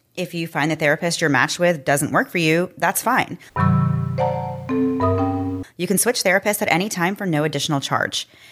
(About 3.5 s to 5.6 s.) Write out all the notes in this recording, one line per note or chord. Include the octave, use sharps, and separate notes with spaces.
G2 C3 D#3 F#3 C#6 E6
C5 D5 F#5 A5 A#5
C4 A4
G2 A#4 E5 D#6
C#4 G5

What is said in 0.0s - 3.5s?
If you find the therapist you're matched with doesn't work for you, that's fine.